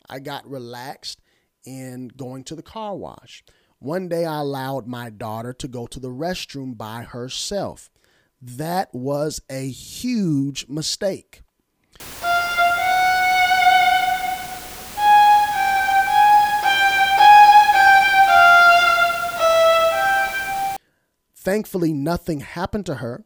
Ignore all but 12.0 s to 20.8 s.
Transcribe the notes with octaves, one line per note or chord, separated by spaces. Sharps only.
F5
F#5
G#5
G5
G#5
G5
G#5
G5
F5
E5
G5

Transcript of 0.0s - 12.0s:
I got relaxed in going to the car wash. One day I allowed my daughter to go to the restroom by herself. That was a huge mistake.